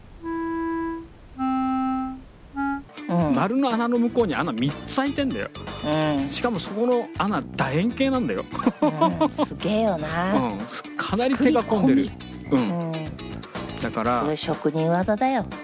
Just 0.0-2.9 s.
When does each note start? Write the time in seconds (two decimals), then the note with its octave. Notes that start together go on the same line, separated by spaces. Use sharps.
0.21 E4
1.37 C4
2.55 C#4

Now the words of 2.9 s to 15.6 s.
うん。丸の穴の向こうに穴3つ開いてんだよ。うん。しかもそこの穴楕円形なんだよ、うん、すげえような、ん、かなり手が込んでる。ううん。ん、だからそれ職人技だよ